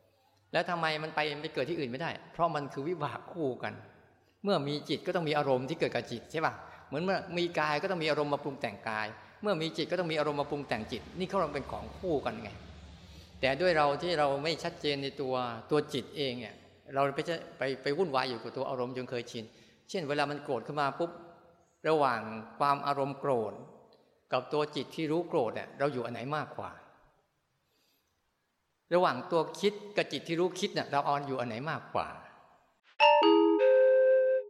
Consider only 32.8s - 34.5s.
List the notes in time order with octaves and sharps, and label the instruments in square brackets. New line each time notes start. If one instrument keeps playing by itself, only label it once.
[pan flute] D5 [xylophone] A5 A#5
[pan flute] E4 [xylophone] G#4
[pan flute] C5